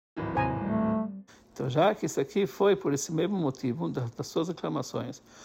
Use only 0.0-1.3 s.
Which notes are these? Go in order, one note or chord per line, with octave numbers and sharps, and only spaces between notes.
D1 G#1 E3
D#2 C3 C5 G#5 A#5
G3 A3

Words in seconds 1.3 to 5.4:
Então, já que isso aqui foi por esse mesmo motivo das, das suas reclamações,